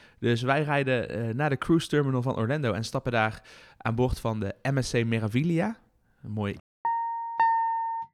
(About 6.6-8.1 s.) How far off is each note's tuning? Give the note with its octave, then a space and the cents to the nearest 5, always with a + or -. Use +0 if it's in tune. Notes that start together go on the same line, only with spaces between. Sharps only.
A#5 -15
A#5 -40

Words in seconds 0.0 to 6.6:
Dus wij rijden eh, naar de cruise terminal van Orlando en stappen daar aan boord van de MSC Meraviglia. Een mooie Oh.